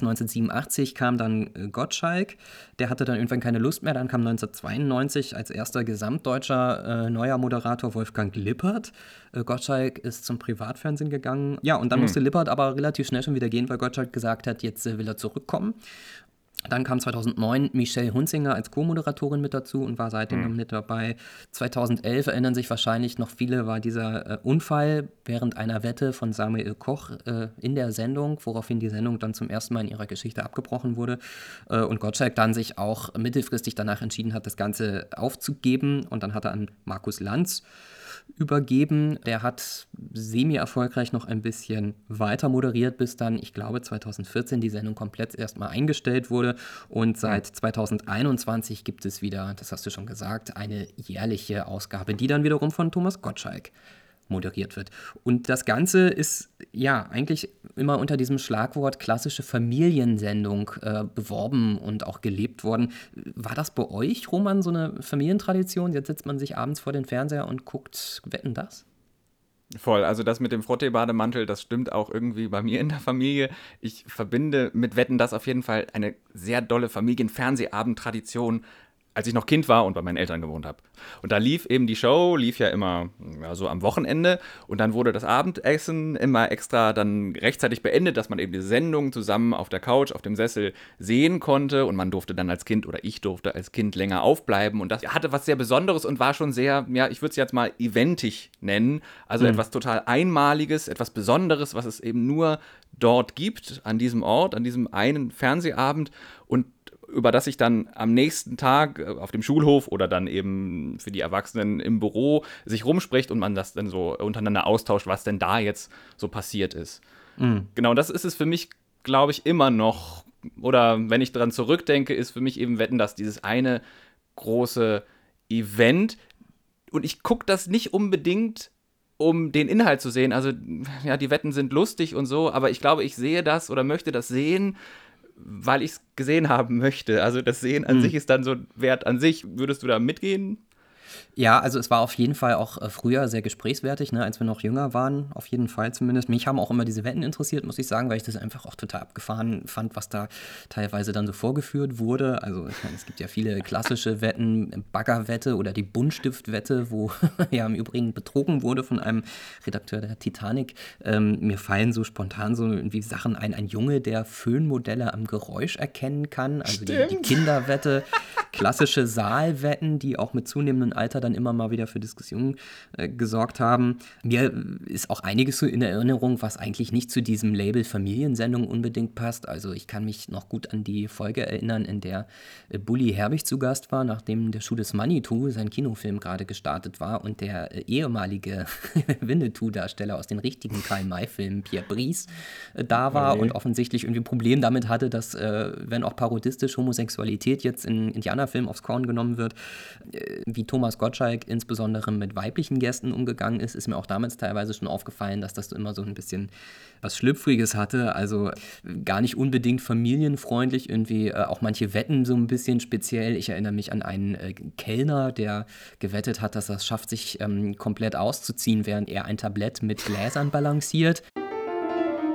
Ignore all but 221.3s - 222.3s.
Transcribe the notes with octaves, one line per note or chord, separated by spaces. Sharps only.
G4
A4
F4
E4
F4
E4
D4
D#4